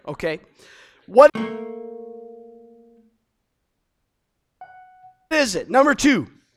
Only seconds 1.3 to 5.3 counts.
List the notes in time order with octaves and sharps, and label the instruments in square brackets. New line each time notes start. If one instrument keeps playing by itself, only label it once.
[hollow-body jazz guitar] A3 A#3
[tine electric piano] F#5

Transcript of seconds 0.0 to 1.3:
okay? What